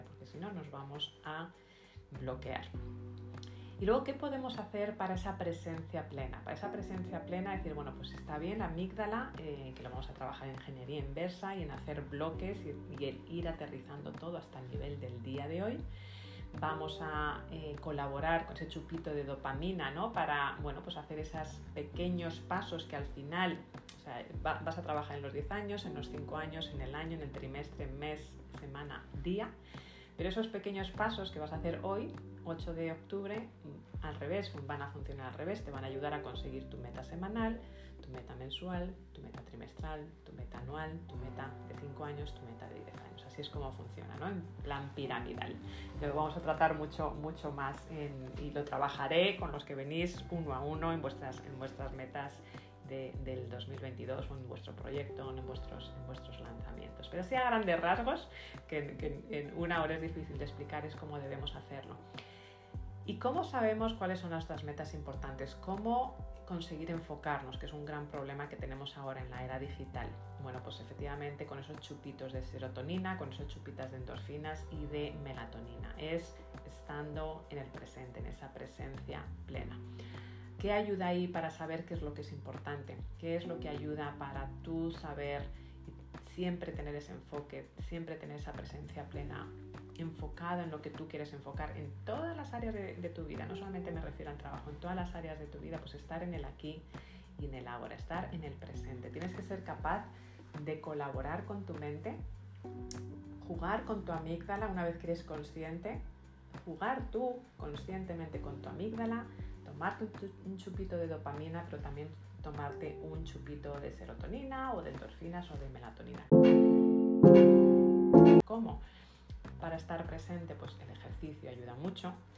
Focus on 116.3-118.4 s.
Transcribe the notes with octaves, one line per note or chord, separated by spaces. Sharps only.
F3 A3 C4
G3 C4 F4 G#4 C5
E3 A3 C#4 F4